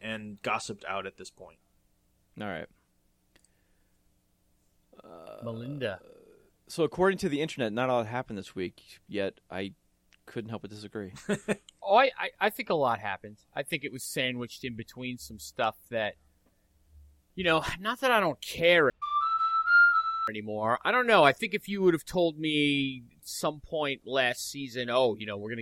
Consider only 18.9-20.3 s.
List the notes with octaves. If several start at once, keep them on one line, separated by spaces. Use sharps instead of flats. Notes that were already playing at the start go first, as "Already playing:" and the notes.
D6
E6
E6
F6
E6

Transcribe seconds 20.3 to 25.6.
anymore. I don't know. I think if you would have told me some point last season, oh, you know, we're gonna